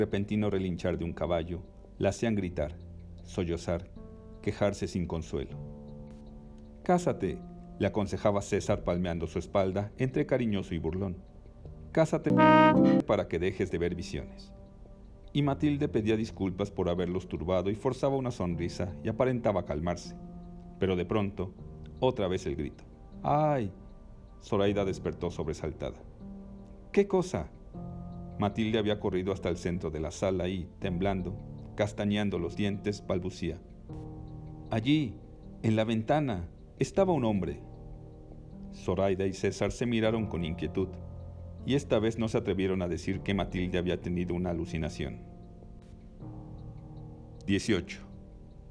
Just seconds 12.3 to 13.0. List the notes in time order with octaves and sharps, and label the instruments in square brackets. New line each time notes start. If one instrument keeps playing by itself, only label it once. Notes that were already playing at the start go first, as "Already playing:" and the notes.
Already playing: [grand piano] B2 F#3 B3 D4
[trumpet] D#4
[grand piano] D3 G3 C4 E4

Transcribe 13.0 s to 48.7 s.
para que dejes de ver visiones. y Matilde pedía disculpas por haberlos turbado y forzaba una sonrisa y aparentaba calmarse. Pero de pronto, otra vez el grito. ¡Ay! Zoraida despertó sobresaltada. ¿Qué cosa? Matilde había corrido hasta el centro de la sala y, temblando, castañando los dientes, balbucía. Allí, en la ventana, estaba un hombre. Zoraida y César se miraron con inquietud, y esta vez no se atrevieron a decir que Matilde había tenido una alucinación. 18.